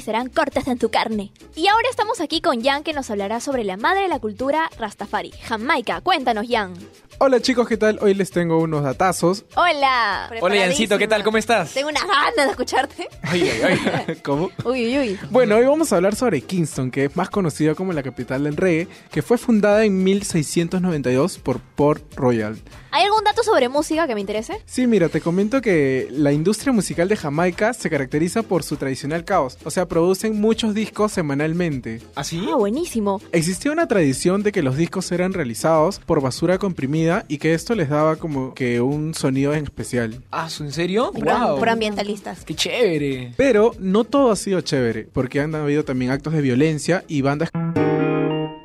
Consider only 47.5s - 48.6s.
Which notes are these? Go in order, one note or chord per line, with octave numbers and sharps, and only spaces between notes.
E3
D#3 D4 F#4 G#4
C#4 F4 G#4
A#5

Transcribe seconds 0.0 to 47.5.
serán cortes en tu carne. Y ahora estamos aquí con Jan que nos hablará sobre la madre de la cultura Rastafari, Jamaica. Cuéntanos, Jan. Hola chicos, ¿qué tal? Hoy les tengo unos datazos. Hola. Hola, Yancito, ¿qué tal? ¿Cómo estás? Tengo unas ganas de escucharte. Ay, ay, ay. ¿Cómo? Uy, uy, uy. Bueno, hoy vamos a hablar sobre Kingston, que es más conocido como la capital del reggae, que fue fundada en 1692 por Port Royal. ¿Hay algún dato sobre música que me interese? Sí, mira, te comento que la industria musical de Jamaica se caracteriza por su tradicional caos, o sea, producen muchos discos semanalmente. ¿Así? Ah, buenísimo. Existía una tradición de que los discos eran realizados por basura comprimida y que esto les daba como que un sonido en especial. Ah, ¿en serio? Por, Wow. por ambientalistas. Qué chévere. Pero no todo ha sido chévere, porque han habido también actos de violencia y bandas